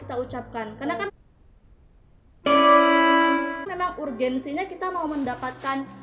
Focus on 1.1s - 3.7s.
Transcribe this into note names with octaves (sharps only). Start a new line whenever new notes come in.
C#4 E4 D5